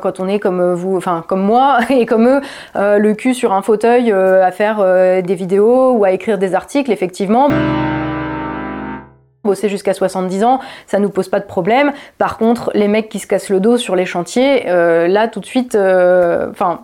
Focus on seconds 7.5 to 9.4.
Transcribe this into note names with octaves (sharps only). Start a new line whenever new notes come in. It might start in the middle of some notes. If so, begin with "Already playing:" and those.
Already playing: C#2 C3 D#3 D5 E5